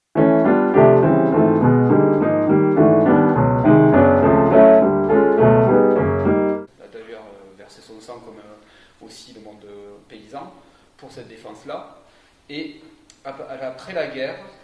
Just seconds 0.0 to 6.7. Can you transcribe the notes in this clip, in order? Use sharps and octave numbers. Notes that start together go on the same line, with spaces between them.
E3 A3 C#4
G3 B3 D4 F4
C3 F3 A3 D4 G4
C#3 E3 G3 C4
G#2 E3 A3 C4 F4
B2 G#3 B3
D3 G3 A#3 D#4 G#4
G#2 F3 A#3 D#4
D#3 G3 A#3
G#2 E3 A3 D4 F#4
D#2 D#3 G3 B3 D4
C#2 B2 F#3
C3 D#3 G#3
F#2 C#3 F#3 B3 D4
C#2 C#3 F3 A3 C4
F#3 A3 C#4 E4
D2 D3 G3 A#3
G#3 C#4 F4 A4
C#2 B2 F#3 A3
G3 B3 D#4 G#4 B4
F#2 C#3 F#3 A#3 C#4
G3 A#3 D#4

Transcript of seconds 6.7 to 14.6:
a d'ailleurs euh, versé son sang comme euh, aussi le monde paysan pour cette défense-là. Et après la guerre,